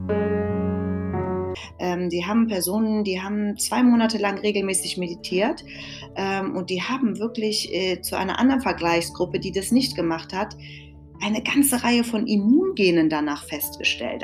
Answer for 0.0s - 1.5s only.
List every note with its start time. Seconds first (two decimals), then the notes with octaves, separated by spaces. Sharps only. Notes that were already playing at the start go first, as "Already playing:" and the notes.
Already playing: F#2
0.09 G#3
0.45 F#2
1.13 F#2 F#3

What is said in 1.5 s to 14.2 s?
Ähm, die haben Personen, die haben zwei Monate lang regelmäßig meditiert ähm, und die haben wirklich äh, zu einer anderen Vergleichsgruppe, die das nicht gemacht hat, eine ganze Reihe von Immungenen danach festgestellt.